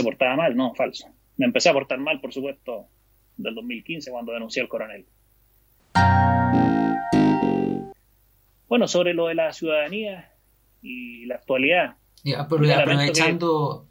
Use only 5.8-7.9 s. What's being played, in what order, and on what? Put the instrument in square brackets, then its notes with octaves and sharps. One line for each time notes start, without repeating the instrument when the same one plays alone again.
[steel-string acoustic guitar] F#2 B2 C#5 [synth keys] F5 G5 A#5
[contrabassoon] A1
[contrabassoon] G#1 [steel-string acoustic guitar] G4
[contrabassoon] F#1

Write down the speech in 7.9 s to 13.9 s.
Bueno, sobre lo de la ciudadanía y la actualidad. Aprovechando,